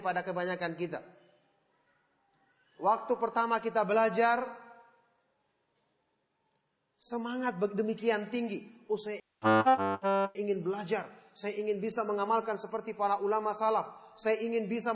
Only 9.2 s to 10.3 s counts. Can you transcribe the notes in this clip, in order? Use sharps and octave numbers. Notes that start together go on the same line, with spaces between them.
A2
C4
G2
G3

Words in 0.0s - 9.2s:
pada kebanyakan kita. Waktu pertama kita belajar, semangat demikian tinggi. Oh saya